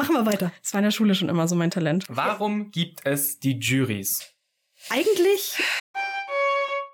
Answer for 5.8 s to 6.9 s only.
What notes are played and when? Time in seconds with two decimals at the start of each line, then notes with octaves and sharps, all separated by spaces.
5.96 G5
6.29 C#5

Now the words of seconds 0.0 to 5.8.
Machen wir weiter. Das war in der Schule schon immer so mein Talent. Warum gibt es die Juries? Eigentlich